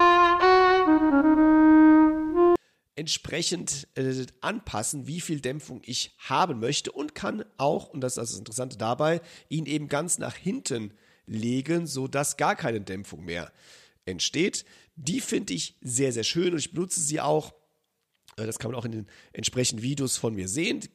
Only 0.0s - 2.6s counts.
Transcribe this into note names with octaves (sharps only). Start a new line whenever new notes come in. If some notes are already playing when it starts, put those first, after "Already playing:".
Already playing: F4
F#4
D#4
D#4
C#4
D#4
D#4
F4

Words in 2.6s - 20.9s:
entsprechend äh, anpassen, wie viel Dämpfung ich haben möchte und kann auch, und das ist also das Interessante dabei, ihn eben ganz nach hinten legen, so dass gar keine Dämpfung mehr entsteht. Die finde ich sehr, sehr schön und ich benutze sie auch. Äh, das kann man auch in den entsprechenden Videos von mir sehen.